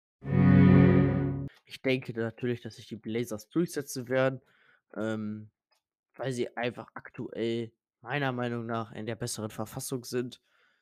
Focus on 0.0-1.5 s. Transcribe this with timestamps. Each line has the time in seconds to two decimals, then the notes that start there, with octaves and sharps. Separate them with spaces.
0.25 C#2 G2 C#3 F#3 B3